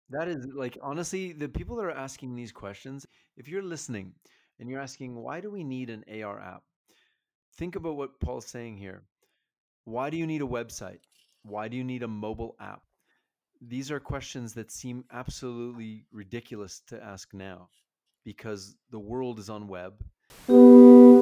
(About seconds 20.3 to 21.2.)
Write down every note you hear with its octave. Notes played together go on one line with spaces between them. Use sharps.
B3 G4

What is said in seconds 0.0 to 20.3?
That is like, honestly, the people that are asking these questions, if you're listening and you're asking, why do we need an AR app? Think about what Paul's saying here. Why do you need a website? Why do you need a mobile app? These are questions that seem absolutely ridiculous to ask now because the world is on web